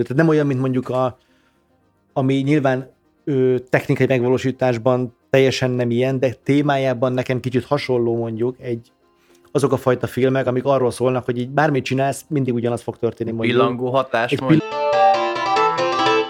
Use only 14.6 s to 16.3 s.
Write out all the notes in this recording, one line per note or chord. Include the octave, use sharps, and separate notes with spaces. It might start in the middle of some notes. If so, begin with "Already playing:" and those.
Already playing: A3 A4
D4
A#3 G4
E4 F4
E4 F4
G4
E3 A4
C4 F4
G4
E4
A4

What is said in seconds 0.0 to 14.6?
Tehát nem olyan, mint mondjuk a, ami nyilván ö, technikai megvalósításban teljesen nem ilyen, de témájában nekem kicsit hasonló mondjuk egy azok a fajta filmek, amik arról szólnak, hogy így bármit csinálsz, mindig ugyanaz fog történni. Mondjuk Pillangó hatás egy mondjuk.